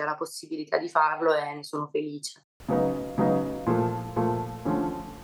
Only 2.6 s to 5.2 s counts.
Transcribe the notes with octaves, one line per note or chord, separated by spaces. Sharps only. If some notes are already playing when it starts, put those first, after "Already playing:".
C#3 F#3 B3 D#4
C#3 F#3 B3 D#4
A#2 F3 A3
A#2 F3 A3
D3 F3 A3 C#4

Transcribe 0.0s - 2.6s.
dà la possibilità di farlo e ne sono felice.